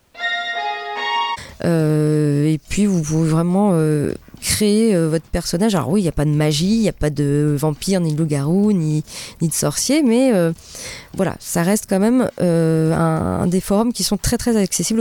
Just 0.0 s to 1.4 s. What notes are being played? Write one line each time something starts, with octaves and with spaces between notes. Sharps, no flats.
F5 A#6
G#4
A#5 C#6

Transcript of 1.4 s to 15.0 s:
Euh, et puis vous pouvez vraiment euh, créer euh, votre personnage. Alors oui, il n'y a pas de magie, il n'y a pas de vampire, ni de loup-garou, ni, ni de sorcier, mais euh, voilà, ça reste quand même euh, un, un des forums qui sont très très accessibles